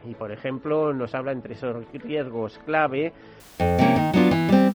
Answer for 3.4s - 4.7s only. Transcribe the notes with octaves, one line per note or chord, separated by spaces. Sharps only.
F2
C3 F3 A#3 C#4
D#3
F#3 B3 D4 F4
E3
G3 C4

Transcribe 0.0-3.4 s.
Y, por ejemplo, nos habla entre esos riesgos clave